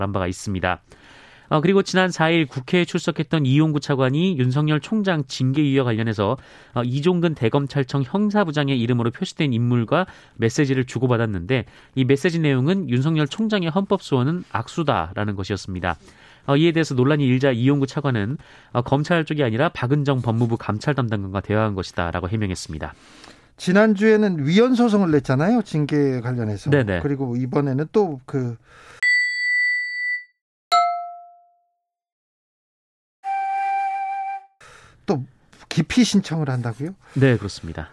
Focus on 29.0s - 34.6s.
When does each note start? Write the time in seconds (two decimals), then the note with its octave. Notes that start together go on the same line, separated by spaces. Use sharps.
29.03 B6
30.72 F5 E6
33.25 G5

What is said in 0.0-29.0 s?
한 바가 있습니다. 어, 그리고 지난 4일 국회에 출석했던 이용구 차관이 윤석열 총장 징계위와 관련해서 어, 이종근 대검찰청 형사부장의 이름으로 표시된 인물과 메시지를 주고받았는데 이 메시지 내용은 윤석열 총장의 헌법 소원은 악수다라는 것이었습니다. 어, 이에 대해서 논란이 일자 이용구 차관은 어, 검찰 쪽이 아니라 박은정 법무부 감찰 담당관과 대화한 것이다라고 해명했습니다. 지난주에는 위헌 소송을 냈잖아요. 징계 관련해서. 네네. 그리고 이번에는 또 그,